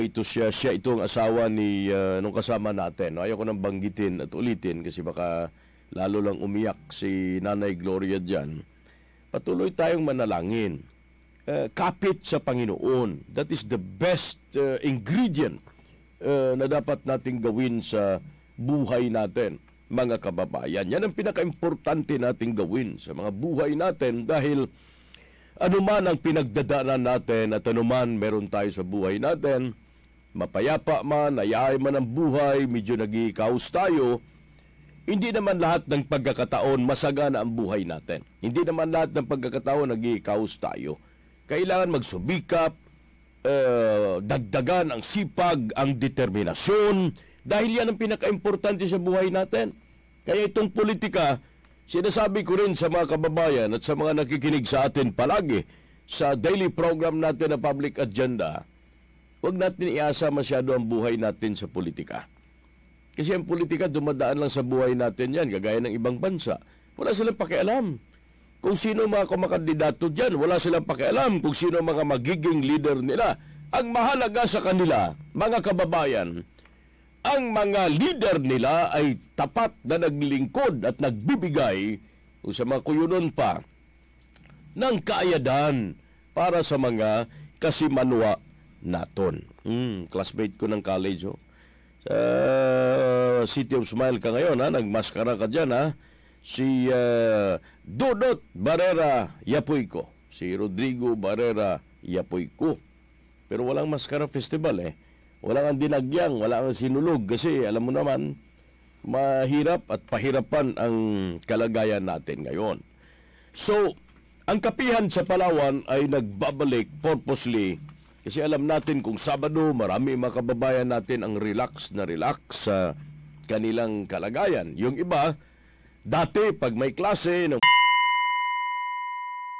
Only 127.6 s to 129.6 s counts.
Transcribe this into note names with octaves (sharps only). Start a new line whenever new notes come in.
B5 A#6 C7 F#7